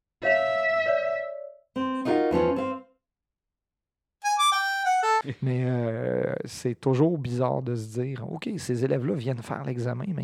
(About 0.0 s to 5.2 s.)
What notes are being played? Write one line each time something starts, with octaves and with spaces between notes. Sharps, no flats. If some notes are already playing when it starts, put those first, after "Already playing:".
C#5 E5 F5 F7
C#5 D5
C4
D#4 F4 F#4 A#4 F5
E2 F3 C#4 F5
C4 F5
G#5
D6
G5
F#5
A4